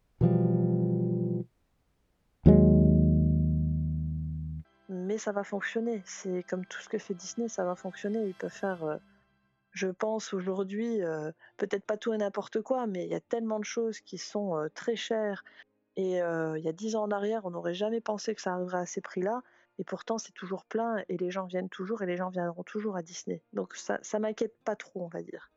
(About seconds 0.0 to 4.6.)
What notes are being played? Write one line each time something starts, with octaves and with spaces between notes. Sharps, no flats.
B2 E3 F3 G3
D#2 F#3 G#3